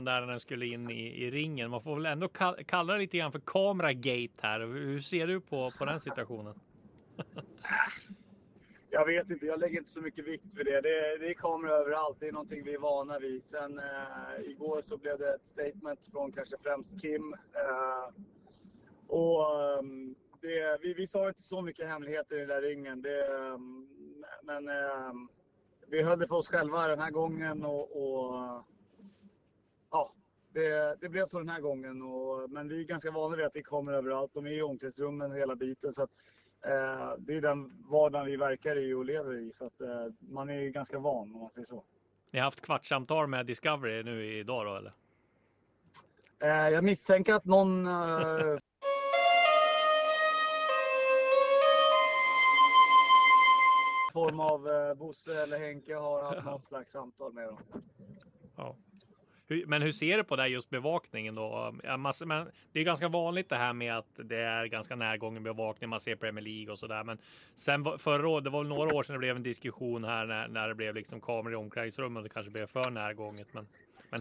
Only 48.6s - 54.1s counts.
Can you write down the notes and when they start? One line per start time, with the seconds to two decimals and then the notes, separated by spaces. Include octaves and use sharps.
48.83 C#5
49.13 F5
49.45 D#5
50.06 D#5
50.69 C5
51.31 C#5
51.62 D#5
51.92 C6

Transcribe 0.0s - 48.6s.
där när den skulle in i, i ringen. Man får väl ändå kalla det lite grann för kameragate här. Hur ser du på, på den situationen? jag vet inte, jag lägger inte så mycket vikt vid det. Det, det är kameror överallt, det är någonting vi är vana vid. Sen eh, igår så blev det ett statement från kanske främst Kim. Eh, och um, det, vi, vi sa inte så mycket hemligheter i den där ringen. Det, ehm, men ehm, vi höll det för oss själva den här gången och, och ja, det, det, blev så den här gången. Och, men vi är ganska vana vid att det kommer överallt. De är i omklädningsrummen hela biten. Så att, eh, det är den vardagen vi verkar i och lever i. Så att, eh, man är ganska van om man säger så. Ni har haft kvartssamtal med Discovery nu idag då eller? Eh, jag misstänker att någon eh,